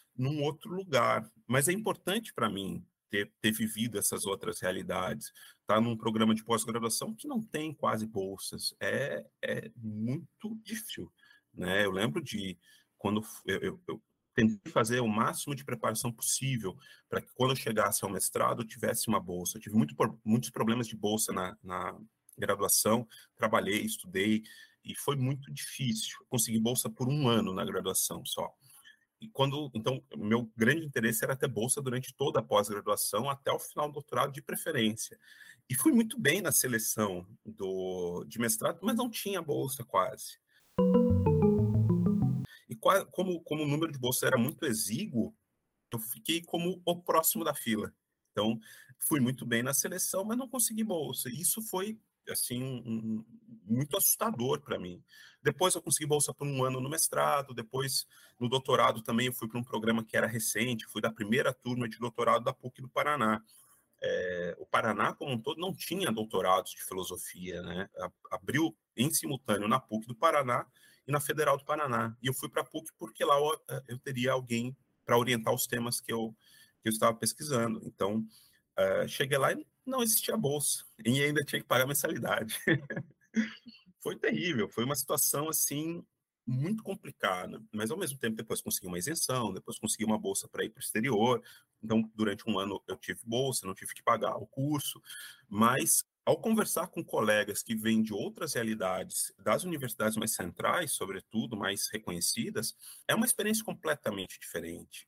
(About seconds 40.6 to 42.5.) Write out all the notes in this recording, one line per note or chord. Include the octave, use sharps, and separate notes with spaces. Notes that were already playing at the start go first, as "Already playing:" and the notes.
F#3 B4
A#3 B4
F#2
D#3 A4
G#3 G#4
A2
A2
F3
G#3
C3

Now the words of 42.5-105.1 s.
E como, como o número de bolsas era muito exíguo, eu fiquei como o próximo da fila. Então, fui muito bem na seleção, mas não consegui bolsa. Isso foi assim um, muito assustador para mim. Depois eu consegui bolsa por um ano no mestrado, depois no doutorado também eu fui para um programa que era recente, fui da primeira turma de doutorado da PUC do Paraná. É, o Paraná como um todo não tinha doutorados de filosofia, né? Abriu em simultâneo na PUC do Paraná e na Federal do Paraná. E eu fui para a PUC porque lá eu, eu teria alguém para orientar os temas que eu, que eu estava pesquisando. Então, uh, cheguei lá e não existia bolsa e ainda tinha que pagar mensalidade. foi terrível, foi uma situação assim muito complicada, mas ao mesmo tempo depois consegui uma isenção, depois consegui uma bolsa para ir para o exterior. Então, durante um ano eu tive bolsa, não tive que pagar o curso, mas ao conversar com colegas que vêm de outras realidades, das universidades mais centrais, sobretudo, mais reconhecidas, é uma experiência completamente diferente.